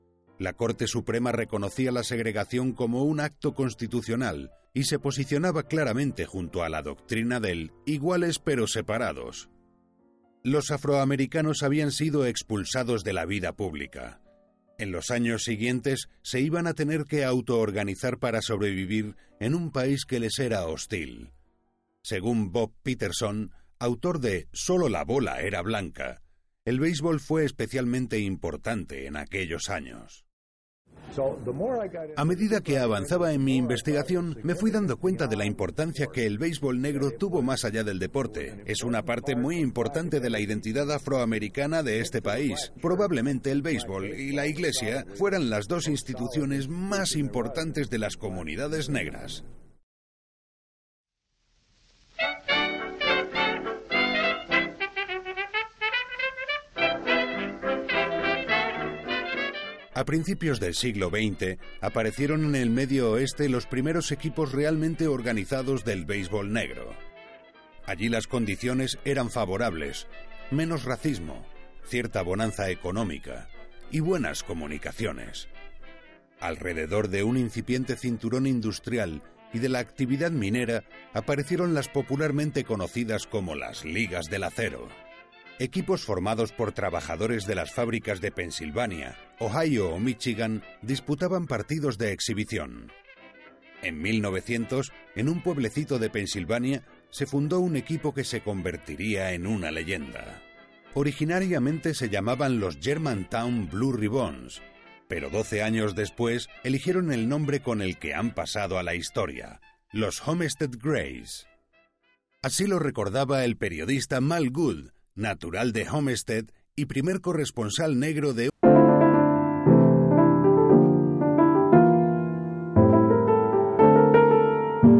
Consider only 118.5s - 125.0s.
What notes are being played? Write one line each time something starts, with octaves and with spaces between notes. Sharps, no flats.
D3 A3 C4 F4
E4
D4
E4
D4
C3 E3 A3 C4
D4
E4
G4
A4
D3 F3 A#3 G4
D4
E4
G4
E3 A#3 F4
A2 G3 C4 E4
E4
A#4
A4
G4
D3 A3 C4 A4
A#4
A#4
A4
A#2 G3 A#3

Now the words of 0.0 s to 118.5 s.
La Corte Suprema reconocía la segregación como un acto constitucional y se posicionaba claramente junto a la doctrina del iguales pero separados. Los afroamericanos habían sido expulsados de la vida pública. En los años siguientes se iban a tener que autoorganizar para sobrevivir en un país que les era hostil. Según Bob Peterson, autor de Solo la bola era blanca, el béisbol fue especialmente importante en aquellos años. A medida que avanzaba en mi investigación, me fui dando cuenta de la importancia que el béisbol negro tuvo más allá del deporte. Es una parte muy importante de la identidad afroamericana de este país. Probablemente el béisbol y la iglesia fueran las dos instituciones más importantes de las comunidades negras. A principios del siglo XX aparecieron en el Medio Oeste los primeros equipos realmente organizados del béisbol negro. Allí las condiciones eran favorables, menos racismo, cierta bonanza económica y buenas comunicaciones. Alrededor de un incipiente cinturón industrial y de la actividad minera aparecieron las popularmente conocidas como las ligas del acero equipos formados por trabajadores de las fábricas de Pensilvania, Ohio o Michigan disputaban partidos de exhibición. En 1900, en un pueblecito de Pensilvania, se fundó un equipo que se convertiría en una leyenda. Originariamente se llamaban los Germantown Blue Ribbons, pero 12 años después eligieron el nombre con el que han pasado a la historia, los Homestead Grays. Así lo recordaba el periodista Mal Good, natural de Homestead y primer corresponsal negro de